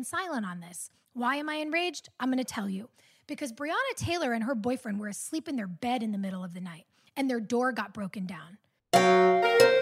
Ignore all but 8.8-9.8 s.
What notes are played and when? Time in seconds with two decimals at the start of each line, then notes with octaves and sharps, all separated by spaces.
8.93 F#3 F5 G5
9.43 A#4
9.60 C5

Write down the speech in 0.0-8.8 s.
silent on this. Why am I enraged? I'm going to tell you. Because Breonna Taylor and her boyfriend were asleep in their bed in the middle of the night and their door got broken down.